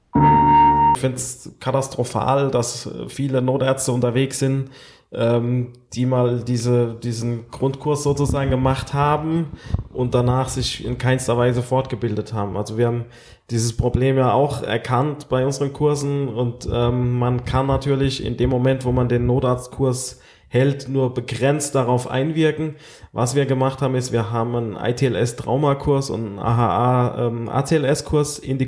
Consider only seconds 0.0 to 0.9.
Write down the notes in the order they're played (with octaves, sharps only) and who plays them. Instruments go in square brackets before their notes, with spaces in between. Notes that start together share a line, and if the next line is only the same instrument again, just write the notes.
[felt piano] D2 [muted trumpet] A#5